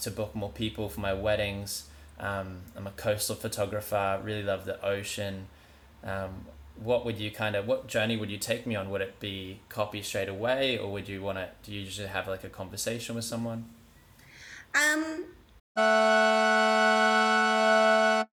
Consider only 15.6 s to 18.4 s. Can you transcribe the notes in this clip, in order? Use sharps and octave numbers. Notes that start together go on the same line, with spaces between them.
A3 E5 F#5 F#6